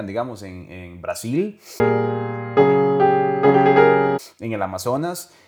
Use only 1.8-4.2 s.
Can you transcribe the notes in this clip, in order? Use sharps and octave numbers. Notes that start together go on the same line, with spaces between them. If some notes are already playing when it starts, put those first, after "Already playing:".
Already playing: A#2 G3 G#4 A#4
C#3 F#3 G#4
G4
C#3 F#3 G#4
G4
G#4
G#4 A#4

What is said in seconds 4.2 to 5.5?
en el Amazonas,